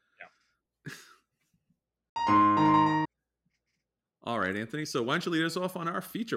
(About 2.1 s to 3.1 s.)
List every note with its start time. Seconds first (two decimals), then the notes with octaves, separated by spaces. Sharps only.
2.16 A#5
2.27 G#2 C6
2.57 D#3 A#5
2.65 C6
2.74 A#5
2.86 A#5